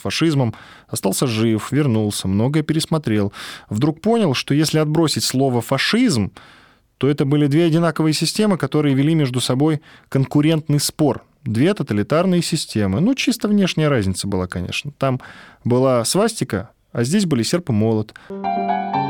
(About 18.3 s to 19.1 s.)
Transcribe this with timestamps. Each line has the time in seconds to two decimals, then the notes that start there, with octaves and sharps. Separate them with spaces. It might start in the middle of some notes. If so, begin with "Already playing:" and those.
Already playing: G3
18.44 F5 G5
18.56 G3
18.68 F#5 G#5
18.93 C#3 G5 A5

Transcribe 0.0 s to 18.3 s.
фашизмом, остался жив, вернулся, многое пересмотрел. Вдруг понял, что если отбросить слово «фашизм», то это были две одинаковые системы, которые вели между собой конкурентный спор. Две тоталитарные системы. Ну, чисто внешняя разница была, конечно. Там была свастика, а здесь были серп и молот.